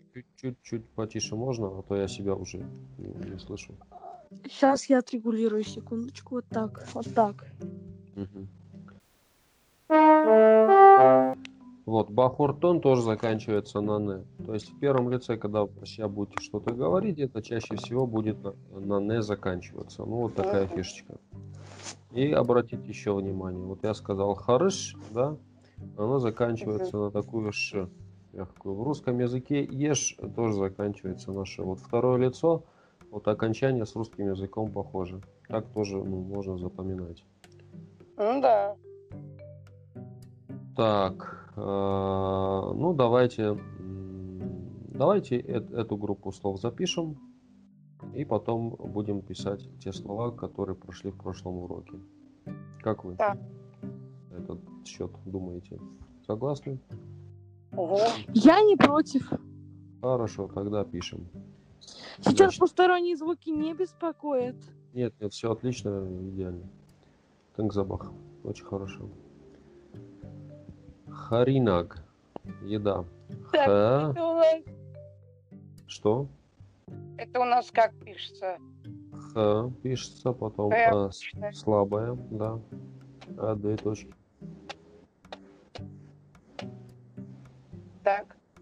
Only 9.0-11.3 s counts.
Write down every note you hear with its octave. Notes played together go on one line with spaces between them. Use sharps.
D#4
A3
G4
C3